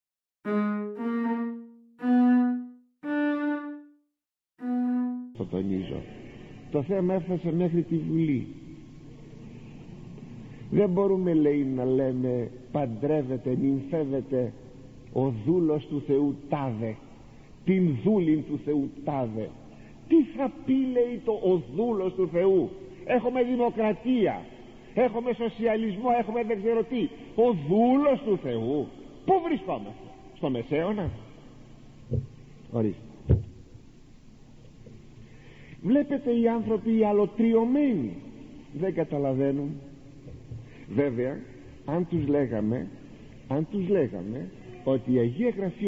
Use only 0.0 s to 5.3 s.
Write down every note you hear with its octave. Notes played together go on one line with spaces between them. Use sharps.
G#3
A#3
B3
D4
B3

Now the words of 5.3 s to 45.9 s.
το τονίζω. Το θέμα έφτασε μέχρι τη Βουλή. Δεν μπορούμε λέει να λέμε παντρεύεται, νυμφεύεται ο δούλος του Θεού τάδε την δούλη του Θεού τάδε. Τι θα πει λέει το ο δούλος του Θεού έχουμε δημοκρατία. Έχουμε σοσιαλισμό. Έχουμε δεν ξέρω τι. Ο δούλος του Θεού. Πού βρισκόμαστε; Στο Μεσαίωνα; Ορίστε βλέπετε οι άνθρωποι οι αλωτριωμένοι. Δεν καταλαβαίνουν. Βέβαια αν τους λέγαμε αν τους λέγαμε ότι η Αγία Γραφή